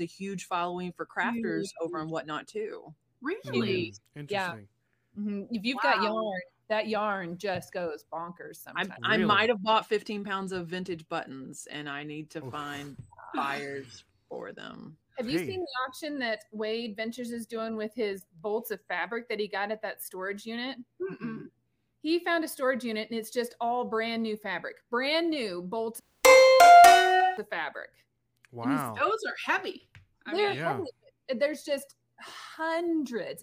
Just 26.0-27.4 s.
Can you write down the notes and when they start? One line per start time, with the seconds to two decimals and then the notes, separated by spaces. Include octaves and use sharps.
26.25 C5
26.60 F5
26.84 F#4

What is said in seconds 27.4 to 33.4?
of fabric. Wow. Those are heavy. I They're mean, Yeah. heavy. There's just hundreds,